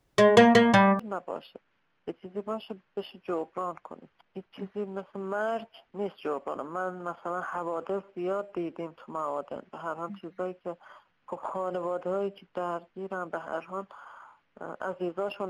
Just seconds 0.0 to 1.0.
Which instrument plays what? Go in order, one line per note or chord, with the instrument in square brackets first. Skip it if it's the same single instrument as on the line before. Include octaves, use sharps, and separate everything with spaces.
[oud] G#3
A#3
A#3
G3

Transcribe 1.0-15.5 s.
نباشه. یه چیزی باشه بشه جبران کنیم. یه چیزی مثل مرگ نیست جبران. من مثلا حوادث زیاد دیدیم تو معادن. به هر حال چیزایی که خب خانواده هایی که درگیرن به هر حال عزیزاشون